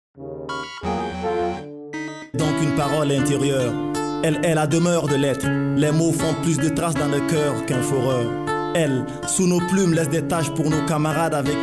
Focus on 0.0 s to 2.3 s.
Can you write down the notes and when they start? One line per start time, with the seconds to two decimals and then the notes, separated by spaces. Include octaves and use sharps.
0.17 D#2 C#3
0.49 B5 C#6 F6
0.83 E2 F#3 A#3 F4 G#4 G5
1.22 F4 A4
1.56 D3
1.93 D#4 B6